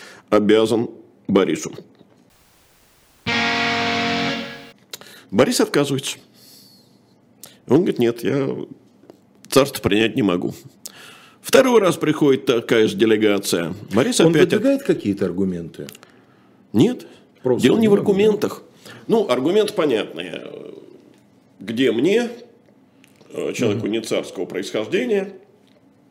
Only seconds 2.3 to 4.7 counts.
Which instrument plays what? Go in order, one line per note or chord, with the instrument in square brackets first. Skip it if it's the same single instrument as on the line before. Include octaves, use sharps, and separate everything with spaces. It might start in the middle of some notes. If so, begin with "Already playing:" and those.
[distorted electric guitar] A#3 C#4